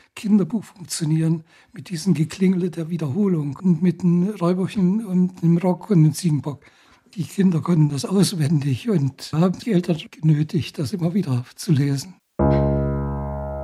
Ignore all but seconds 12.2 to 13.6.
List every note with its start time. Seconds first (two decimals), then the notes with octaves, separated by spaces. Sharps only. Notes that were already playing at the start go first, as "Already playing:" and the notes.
12.39 C#2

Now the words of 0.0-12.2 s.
Kinderbuch funktionieren, mit diesen Geklingele der Wiederholung und mit den Räuberchen und dem Rock und dem Ziegenbock. Die Kinder konnten das auswendig und haben die Eltern genötigt, das immer wieder zu lesen.